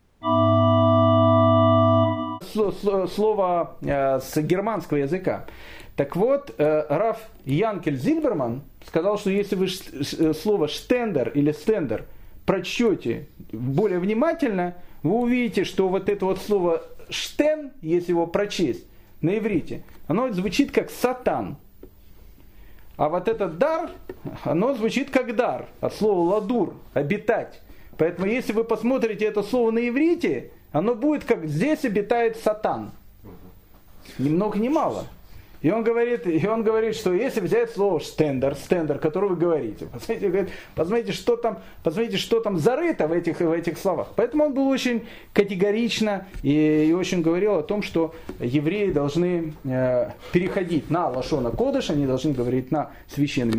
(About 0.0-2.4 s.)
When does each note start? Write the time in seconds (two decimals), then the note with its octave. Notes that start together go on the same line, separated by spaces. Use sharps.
0.24 G#2 B3 D#4 E5 B5 D6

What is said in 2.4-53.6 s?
слово э, с германского языка. Так вот, э, Раф Янкель Зильберман сказал, что если вы ш, слово штендер или стендер прочтете более внимательно, вы увидите, что вот это вот слово штен, если его прочесть на иврите, оно звучит как сатан. А вот этот дар, оно звучит как дар, от слова ладур, обитать. Поэтому если вы посмотрите это слово на иврите, оно будет как здесь обитает сатан. Ни много ни мало. И он говорит, и он говорит, что если взять слово стендер, стендер, которое вы говорите, посмотрите, говорит, посмотрите, что там, посмотрите, что там зарыто в этих, в этих словах. Поэтому он был очень категорично и, и очень говорил о том, что евреи должны э, переходить на лашона кодыш, они должны говорить на священном